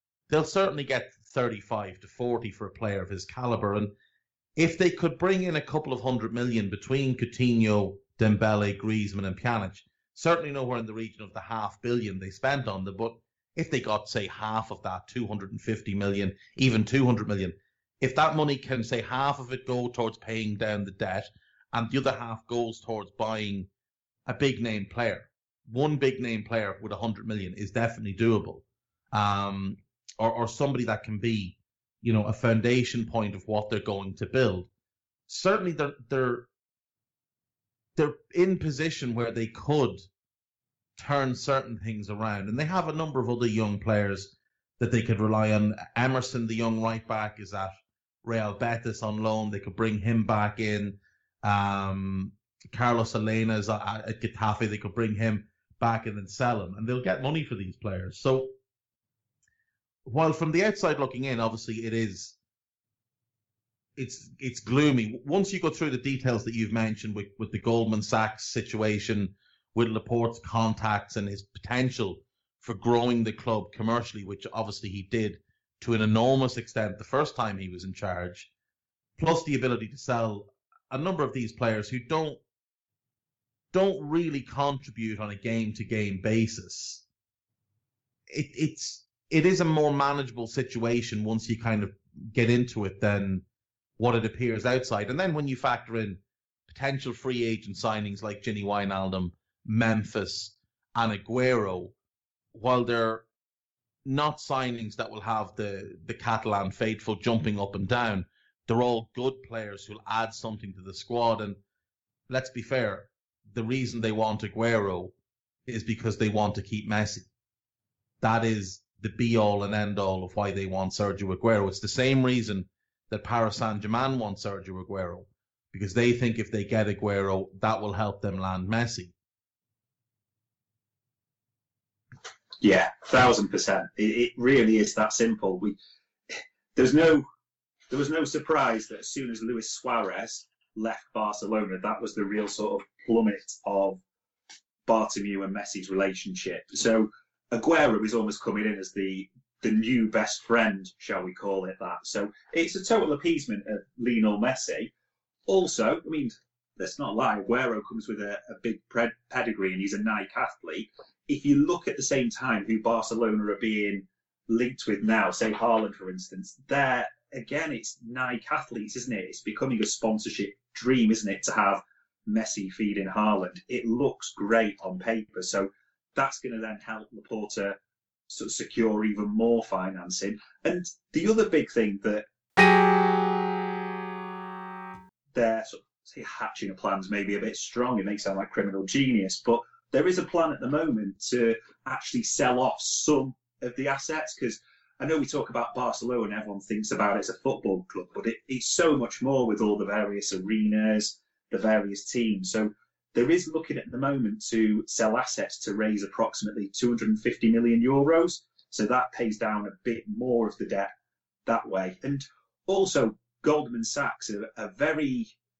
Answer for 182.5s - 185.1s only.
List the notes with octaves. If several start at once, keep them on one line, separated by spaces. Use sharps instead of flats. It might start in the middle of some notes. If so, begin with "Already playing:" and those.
F#3 G4 G#4 A#6 D#7